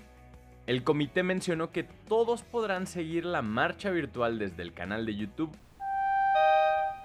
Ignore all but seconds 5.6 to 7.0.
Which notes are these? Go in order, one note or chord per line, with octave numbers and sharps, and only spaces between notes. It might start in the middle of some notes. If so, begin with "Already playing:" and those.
G5
D#5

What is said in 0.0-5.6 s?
El comité mencionó que todos podrán seguir la marcha virtual desde el canal de YouTube